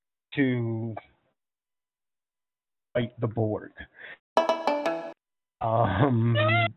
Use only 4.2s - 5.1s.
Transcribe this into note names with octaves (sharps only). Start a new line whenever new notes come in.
E4
E4
D4
E3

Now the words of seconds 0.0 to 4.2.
to fight the Borg.